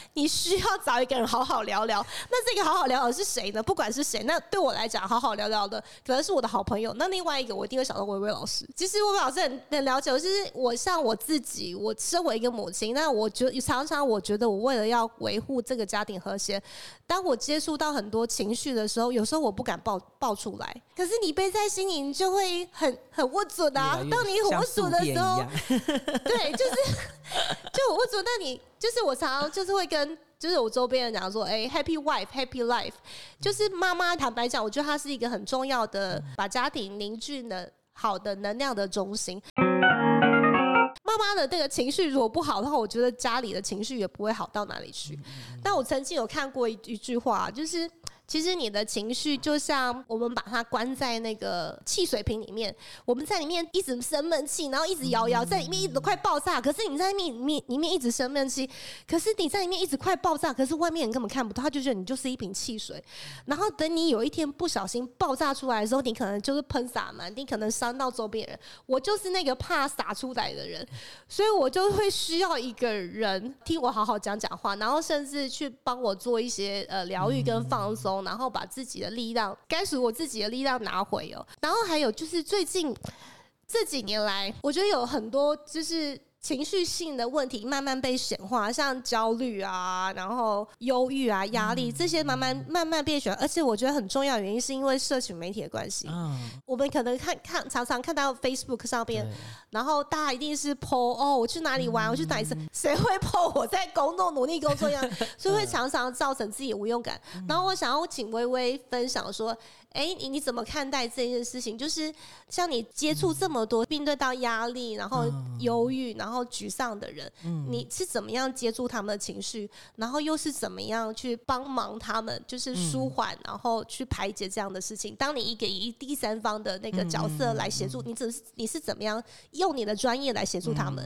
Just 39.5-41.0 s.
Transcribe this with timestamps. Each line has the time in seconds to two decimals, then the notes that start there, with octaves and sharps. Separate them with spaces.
39.58 F#3 C4
39.83 F#5
39.90 D#3 A#3 C#4 F5
40.22 D#3 A#3 C#4 F#5
40.33 F5
40.43 D#5
40.54 F#3 C#5
40.58 C4
40.75 A#4